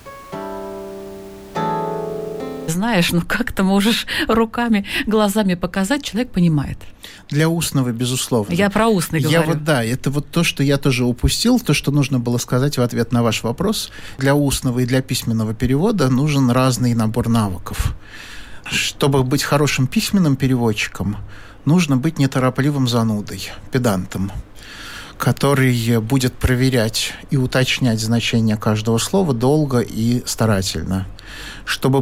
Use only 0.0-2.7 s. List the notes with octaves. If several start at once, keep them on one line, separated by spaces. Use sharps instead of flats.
C#5
G3 D4 E4
E3 F#3 A3 D4 G#4 A4
C4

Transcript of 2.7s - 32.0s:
знаешь, но как-то можешь руками, глазами показать, человек понимает. Для устного, безусловно. Я про устный я говорю. Вот, да, это вот то, что я тоже упустил, то, что нужно было сказать в ответ на ваш вопрос. Для устного и для письменного перевода нужен разный набор навыков. Чтобы быть хорошим письменным переводчиком, нужно быть неторопливым занудой, педантом который будет проверять и уточнять значение каждого слова долго и старательно. Чтобы